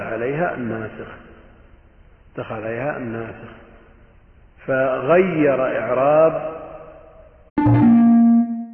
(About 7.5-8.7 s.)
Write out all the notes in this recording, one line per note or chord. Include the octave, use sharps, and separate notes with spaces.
D4
A#2
D4
A#3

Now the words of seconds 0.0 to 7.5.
عليها الناسخ. دخل عليها الناسخ. فغير إعراب